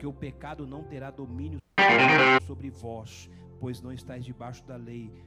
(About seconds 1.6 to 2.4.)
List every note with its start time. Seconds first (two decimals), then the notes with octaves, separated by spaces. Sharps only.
1.79 G3
1.89 A#2
1.99 C3
2.09 D#3
2.19 C3